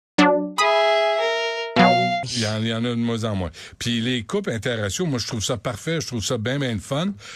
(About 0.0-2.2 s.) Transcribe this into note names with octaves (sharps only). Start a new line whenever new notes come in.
F#3 D4
G#4 E5 B5 D#6
A#4
B2 F#3 F5